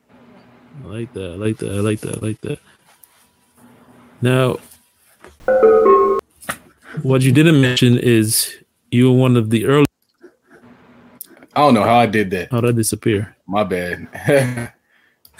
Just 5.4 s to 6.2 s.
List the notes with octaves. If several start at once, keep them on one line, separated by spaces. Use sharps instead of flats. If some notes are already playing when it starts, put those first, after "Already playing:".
C5
A4
G4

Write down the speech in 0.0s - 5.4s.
I like that. I like that. I like that. I like that. Now,